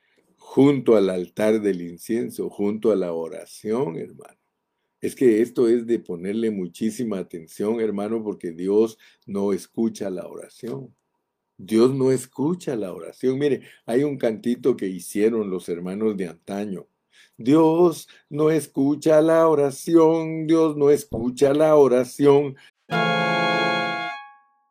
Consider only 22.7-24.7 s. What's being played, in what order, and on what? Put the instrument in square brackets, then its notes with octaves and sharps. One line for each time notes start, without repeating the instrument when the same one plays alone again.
[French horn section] C#3 F3 A3 [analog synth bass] E3 [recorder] F5 [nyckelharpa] G#5 C#6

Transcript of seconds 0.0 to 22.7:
junto al altar del incienso, junto a la oración, hermano. Es que esto es de ponerle muchísima atención, hermano, porque Dios no escucha la oración. Dios no escucha la oración. Mire, hay un cantito que hicieron los hermanos de antaño. Dios no escucha la oración, Dios no escucha la oración